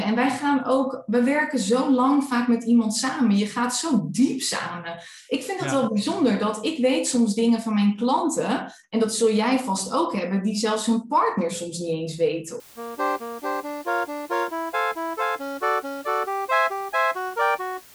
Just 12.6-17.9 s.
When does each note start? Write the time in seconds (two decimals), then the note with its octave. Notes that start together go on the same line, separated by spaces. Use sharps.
12.77 A#3
12.98 D4 G4 C5
13.20 A#3
13.42 D4 G4 C5
13.63 D4
13.86 F4 A#4 C#5 F5
14.08 D4
14.30 F4 A#4 C#5 F5
14.51 E4
14.73 A4 C5 F5 G#5
14.96 E4
15.17 A4 C5 F5 G#5
15.40 C#4
15.61 F#4 A4 D5
15.83 C#4
16.05 F#4 A4 D5
16.27 G4
16.49 C5 E5 G#5
16.71 G4
16.93 C5 E5 G#5
17.15 F#4
17.36 A#4 D5 G5
17.59 F#4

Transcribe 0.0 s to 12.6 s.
En wij gaan ook, we werken zo lang vaak met iemand samen. Je gaat zo diep samen. Ik vind het wel bijzonder dat ik weet soms dingen van mijn klanten. En dat zul jij vast ook hebben. Die zelfs hun partner soms niet eens weten.